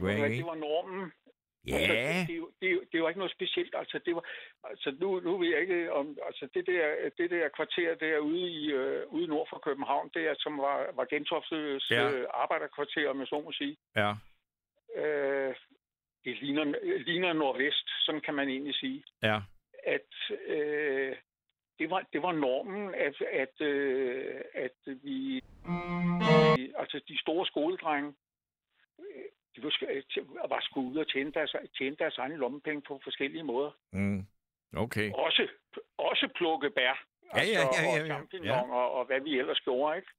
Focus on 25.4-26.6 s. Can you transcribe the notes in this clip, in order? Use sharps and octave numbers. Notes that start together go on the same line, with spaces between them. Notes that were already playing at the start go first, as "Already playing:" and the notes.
F3
D#3 A3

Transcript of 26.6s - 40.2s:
Altså, de store skoledrenge, de var, var skulle ud og tjene deres, tjene deres egne lommepenge på forskellige måder. mm. okay. Også, også plukke bær. Ja, ja, ja, ja, Og ja. og, og hvad vi ellers gjorde, ikke?